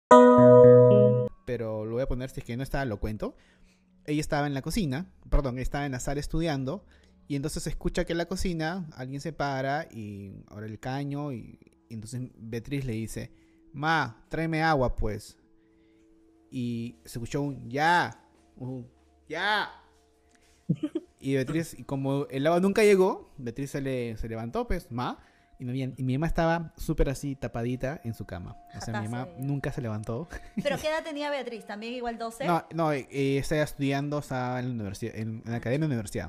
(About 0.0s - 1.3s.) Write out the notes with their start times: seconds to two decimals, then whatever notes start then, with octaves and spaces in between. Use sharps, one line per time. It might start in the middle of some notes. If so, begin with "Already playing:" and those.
0.11 B3 B4 D#5
0.38 B2
0.64 B2
0.91 G#3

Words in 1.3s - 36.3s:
pero lo voy a poner si es que no está, lo cuento. Ella estaba en la cocina, perdón, estaba en la sala estudiando, y entonces se escucha que en la cocina alguien se para y abre el caño, y, y entonces Beatriz le dice, Ma, tráeme agua pues. Y se escuchó un ya, un ya. Y Beatriz, y como el agua nunca llegó, Beatriz se, le, se levantó, pues, ma, y, no había- y mi mamá estaba súper así tapadita en su cama. O sea, mi mamá nunca se levantó. Pero ¿qué edad tenía Beatriz? ¿También igual 12? No, no, eh, estaba estudiando, estaba en la universidad, en, en la academia de la universidad.